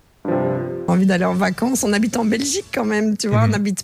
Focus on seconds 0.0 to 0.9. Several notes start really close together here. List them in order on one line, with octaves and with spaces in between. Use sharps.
G2 F3 C3